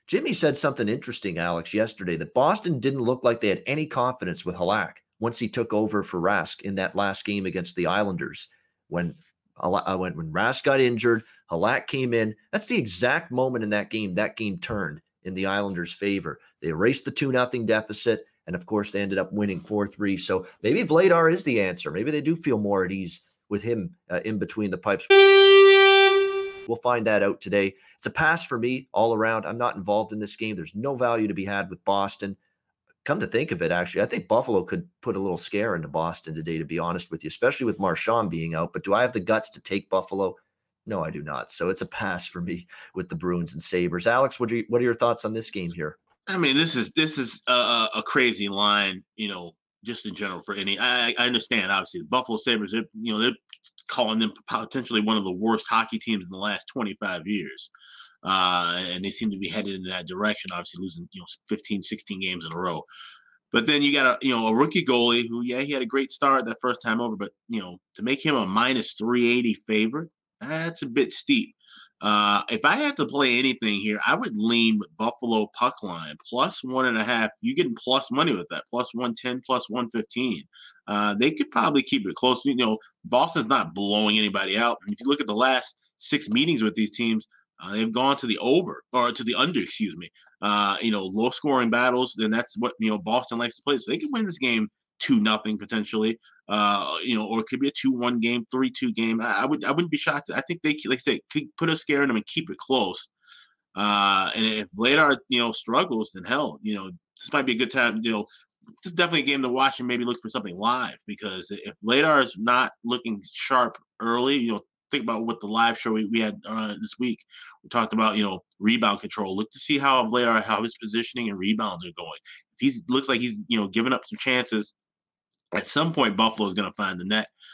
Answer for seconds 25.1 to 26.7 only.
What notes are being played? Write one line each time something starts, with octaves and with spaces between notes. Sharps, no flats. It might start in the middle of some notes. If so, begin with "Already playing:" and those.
Already playing: G4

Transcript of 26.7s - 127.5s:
We'll find that out today. It's a pass for me all around. I'm not involved in this game. There's no value to be had with Boston. Come to think of it, actually, I think Buffalo could put a little scare into Boston today, to be honest with you, especially with Marchand being out. But do I have the guts to take Buffalo? No, I do not. So it's a pass for me with the Bruins and Sabres. Alex, what are, you, what are your thoughts on this game here? I mean, this is this is a, a crazy line, you know, just in general for any. I, I understand, obviously, the Buffalo Sabres, you know, they're calling them potentially one of the worst hockey teams in the last 25 years. Uh, and they seem to be headed in that direction, obviously losing, you know, 15, 16 games in a row. But then you got a, you know, a rookie goalie who, yeah, he had a great start that first time over, but, you know, to make him a minus 380 favorite, that's a bit steep. Uh, if I had to play anything here, I would lean with Buffalo puck line plus one and a half. You're getting plus money with that, plus 110, plus 115. Uh, they could probably keep it close. You know, Boston's not blowing anybody out. And if you look at the last six meetings with these teams, uh, they've gone to the over or to the under, excuse me. Uh, you know, low scoring battles, then that's what you know Boston likes to play. So they could win this game two nothing potentially. Uh, you know, or it could be a two one game, three two game. I, I, would I wouldn't be shocked. I think they like I say could put a scare in them and keep it close. Uh, and if Vladar, you know, struggles, then hell, you know, this might be a good time. You know, this is definitely a game to watch and maybe look for something live because if Vladar is not looking sharp early, you know, think about what the live show we, we had uh, this week. We talked about you know rebound control. Look to see how Vladar, how his positioning and rebounds are going. If he looks like he's you know giving up some chances, at some point Buffalo is going to find the net.